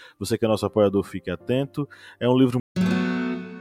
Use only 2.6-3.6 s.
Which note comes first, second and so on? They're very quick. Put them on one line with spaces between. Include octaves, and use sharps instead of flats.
F#3 A3 B3 F#4